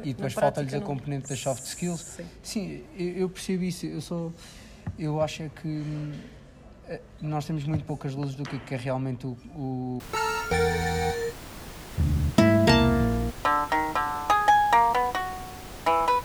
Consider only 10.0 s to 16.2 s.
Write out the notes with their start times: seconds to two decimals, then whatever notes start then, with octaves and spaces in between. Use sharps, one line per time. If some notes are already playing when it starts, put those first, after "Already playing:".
10.13 A4 A5 A#5 E6 F6
10.51 E2 A#4 F#5 G5 A6
11.98 E1 D2
12.38 G#2 G3 A3 E4
12.67 E1 C2 A#3 A5
13.00 A#1
13.45 D3
13.72 D#3
13.95 D3
14.30 G#4
14.48 G#5
14.73 A#3
14.95 B3
15.15 F#4
15.86 E3
16.08 B4